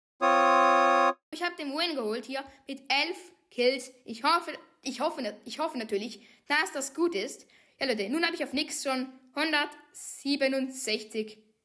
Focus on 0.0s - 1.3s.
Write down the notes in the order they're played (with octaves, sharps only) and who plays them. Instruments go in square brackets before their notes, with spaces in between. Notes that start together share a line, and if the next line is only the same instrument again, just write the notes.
[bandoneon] C4 F4 C#5 D#6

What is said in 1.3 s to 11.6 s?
Ich habe den Win geholt hier mit elf Kills. Ich hoffe, ich hoffe, ich hoffe natürlich, dass das gut ist. Ja, Leute, nun habe ich auf nix schon 167.